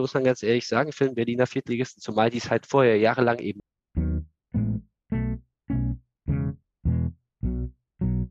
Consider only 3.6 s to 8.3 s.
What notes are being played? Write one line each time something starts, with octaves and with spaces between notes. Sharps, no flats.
D#2 D#3 F#3 B3
A1 A2 G#3 B3
B1 B2 A3
B1 B2 A3 C#4
E1 E2 C#3 G#3
E2 B2 G#3
B1 B2 F#3
B1 B2 F#3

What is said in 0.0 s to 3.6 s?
muss man ganz ehrlich sagen, für den Berliner Viertligisten, zumal die es halt vorher jahrelang eben